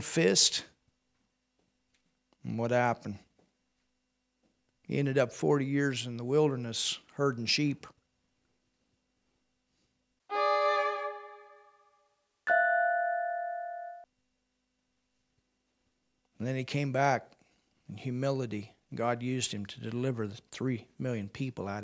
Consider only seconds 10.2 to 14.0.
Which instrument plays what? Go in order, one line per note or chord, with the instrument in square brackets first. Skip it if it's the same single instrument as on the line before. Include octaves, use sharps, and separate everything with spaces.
[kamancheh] G#4 D5
[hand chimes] E5 F5 F#6 A6